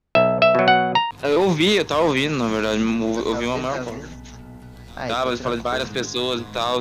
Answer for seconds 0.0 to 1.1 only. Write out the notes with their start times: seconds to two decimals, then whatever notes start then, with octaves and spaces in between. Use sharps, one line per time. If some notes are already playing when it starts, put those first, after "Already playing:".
0.15 B1 E5
0.42 E5
0.55 B2 F#3
0.68 F#5
0.95 A#5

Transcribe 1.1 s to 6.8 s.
Eu ouvi, eu tava ouvindo, na verdade. Eu ouvi uma maior parte. Ah, Tá, mas fala de várias pessoas e tal.